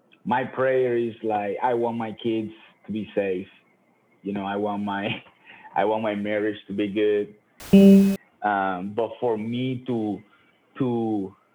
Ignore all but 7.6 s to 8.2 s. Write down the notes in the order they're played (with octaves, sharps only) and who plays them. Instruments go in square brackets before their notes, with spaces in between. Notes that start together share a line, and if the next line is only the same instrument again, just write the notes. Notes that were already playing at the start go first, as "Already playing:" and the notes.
[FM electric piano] G3